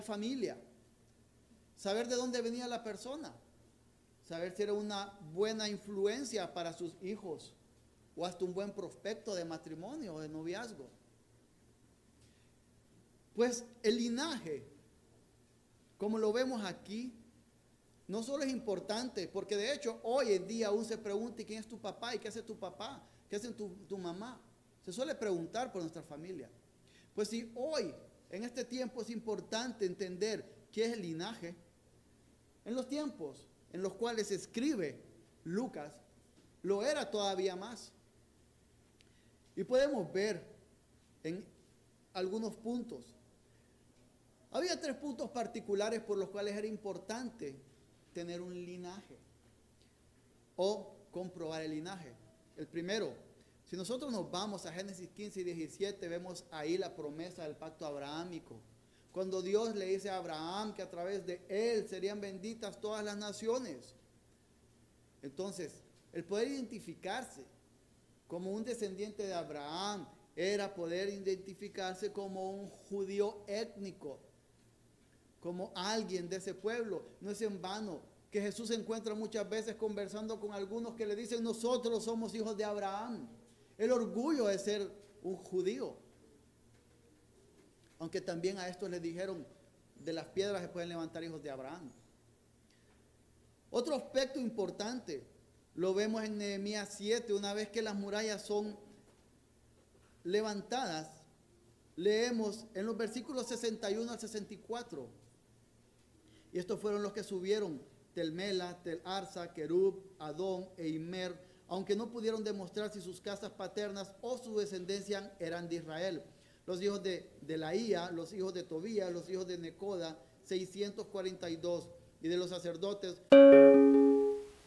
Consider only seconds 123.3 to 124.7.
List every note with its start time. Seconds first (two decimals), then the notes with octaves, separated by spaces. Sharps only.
123.32 C#4 C#5
123.52 G#4
123.74 C#4
123.94 G#4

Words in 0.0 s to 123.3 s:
familia, saber de dónde venía la persona, saber si era una buena influencia para sus hijos o hasta un buen prospecto de matrimonio o de noviazgo. Pues el linaje, como lo vemos aquí, no solo es importante, porque de hecho hoy en día aún se pregunta quién es tu papá y qué hace tu papá, qué hace tu, tu mamá. Se suele preguntar por nuestra familia. Pues si hoy, en este tiempo, es importante entender qué es el linaje, en los tiempos en los cuales escribe Lucas, lo era todavía más. Y podemos ver en algunos puntos. Había tres puntos particulares por los cuales era importante tener un linaje o comprobar el linaje. El primero, si nosotros nos vamos a Génesis 15 y 17, vemos ahí la promesa del pacto abrahámico. Cuando Dios le dice a Abraham que a través de él serían benditas todas las naciones. Entonces, el poder identificarse como un descendiente de Abraham era poder identificarse como un judío étnico como alguien de ese pueblo. No es en vano que Jesús se encuentra muchas veces conversando con algunos que le dicen, nosotros somos hijos de Abraham. El orgullo de ser un judío. Aunque también a estos les dijeron, de las piedras se pueden levantar hijos de Abraham. Otro aspecto importante lo vemos en Nehemías 7, una vez que las murallas son levantadas, leemos en los versículos 61 al 64. Y estos fueron los que subieron Telmela, Tel Arsa, Kerub, Adón e Imer, aunque no pudieron demostrar si sus casas paternas o su descendencia eran de Israel. Los hijos de, de Laía, los hijos de Tobías, los hijos de Necoda, 642 y de los sacerdotes,